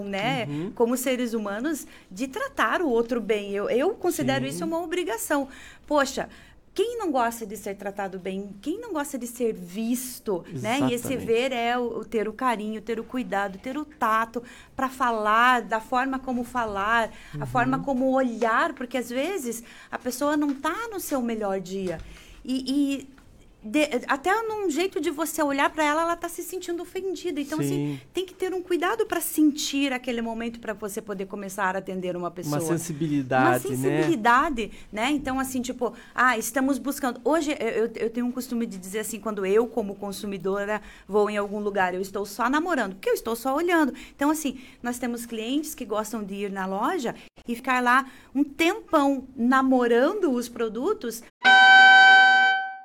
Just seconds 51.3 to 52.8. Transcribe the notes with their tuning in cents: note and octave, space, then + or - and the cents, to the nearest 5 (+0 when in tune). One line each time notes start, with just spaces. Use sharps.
G5 -35 B5 +0